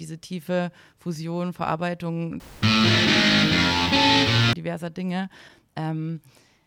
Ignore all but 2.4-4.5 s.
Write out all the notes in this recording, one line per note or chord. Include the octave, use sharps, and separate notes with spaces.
A2
F3 A3
D#3 G#3
F2
C#4 A4
A#2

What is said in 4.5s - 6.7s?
diverser Dinge. Ähm,